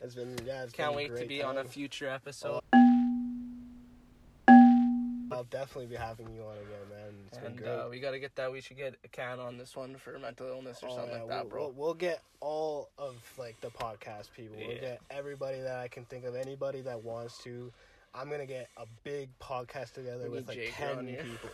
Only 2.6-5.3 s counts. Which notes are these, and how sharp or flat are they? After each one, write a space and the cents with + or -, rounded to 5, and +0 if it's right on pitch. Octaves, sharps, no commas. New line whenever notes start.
B3 -20
B3 -30